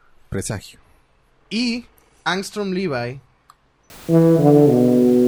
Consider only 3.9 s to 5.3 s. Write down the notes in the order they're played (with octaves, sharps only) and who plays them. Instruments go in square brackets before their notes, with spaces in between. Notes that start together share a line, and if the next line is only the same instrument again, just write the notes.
[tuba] E3
D3
B2